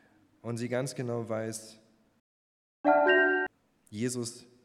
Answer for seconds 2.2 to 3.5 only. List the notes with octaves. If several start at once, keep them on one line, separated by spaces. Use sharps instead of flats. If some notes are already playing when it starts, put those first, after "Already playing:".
D4 D5 E5 F#5 A5 F6
F#4 G6 A#6 F7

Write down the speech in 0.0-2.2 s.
und sie ganz genau weiß,